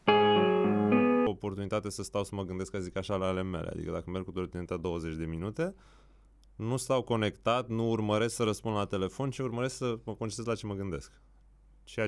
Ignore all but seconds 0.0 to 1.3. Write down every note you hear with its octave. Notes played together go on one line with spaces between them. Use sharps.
G#2 G#4
F#3
G#2
B3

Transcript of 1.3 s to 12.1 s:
oportunitate să stau să mă gândesc, ca zic așa, la ale mele. Adică dacă merg cu trotineta 20 de minute, nu stau conectat, nu urmăresc să răspund la telefon, ci urmăresc să mă concentrez la ce mă gândesc. Ceea